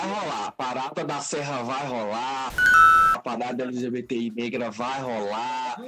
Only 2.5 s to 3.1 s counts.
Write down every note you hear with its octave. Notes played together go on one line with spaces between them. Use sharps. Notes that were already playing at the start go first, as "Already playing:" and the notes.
F#6
G6
E6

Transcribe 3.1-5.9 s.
a parada LGBTI negra vai rolar, vai